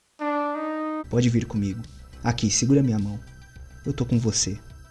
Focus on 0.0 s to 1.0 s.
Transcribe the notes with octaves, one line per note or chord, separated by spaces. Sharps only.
D4
D#4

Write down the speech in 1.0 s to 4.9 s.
Pode vir comigo. Aqui, segura minha mão. Eu tô com você.